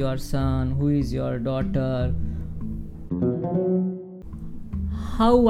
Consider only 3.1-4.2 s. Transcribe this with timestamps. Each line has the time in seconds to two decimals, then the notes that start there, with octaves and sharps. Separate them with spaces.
3.11 F2
3.22 B2
3.33 E3
3.44 F3
3.55 F#3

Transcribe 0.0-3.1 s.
your son, who is your daughter,